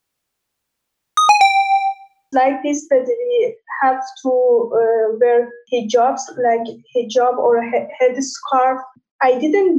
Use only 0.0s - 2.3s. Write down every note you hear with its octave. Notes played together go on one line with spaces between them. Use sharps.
D#6
G#5
G5